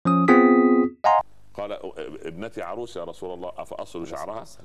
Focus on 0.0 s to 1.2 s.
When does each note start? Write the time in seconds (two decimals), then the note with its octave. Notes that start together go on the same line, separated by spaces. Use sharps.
0.05 F3 C#4 D#6
0.28 B3 C4 F4 G#4 D#6 B6
1.04 D#5 F5 F#5 G#5 A#5 C6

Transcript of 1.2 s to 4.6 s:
قال ابنتي عروس يا رسول الله أفأصل شعرها.